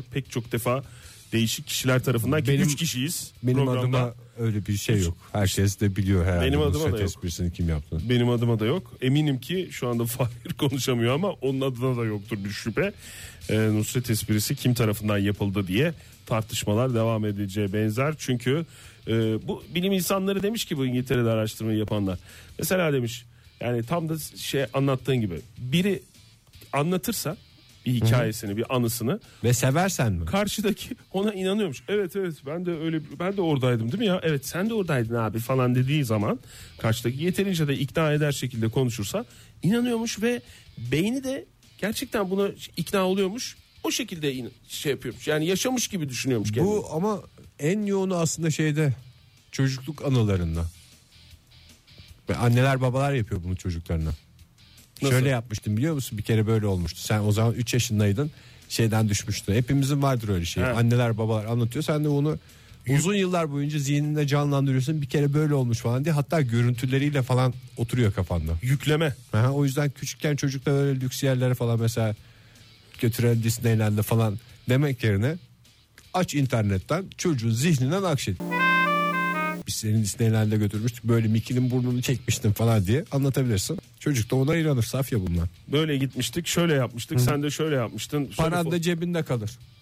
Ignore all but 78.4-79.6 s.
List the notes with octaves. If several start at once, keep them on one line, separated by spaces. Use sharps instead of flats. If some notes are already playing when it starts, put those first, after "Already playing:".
Already playing: F3 G#3 D4
B4
C5
D5
C5
D#4